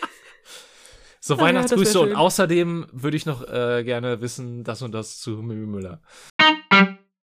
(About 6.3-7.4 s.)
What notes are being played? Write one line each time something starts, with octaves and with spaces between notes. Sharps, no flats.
D#4
G3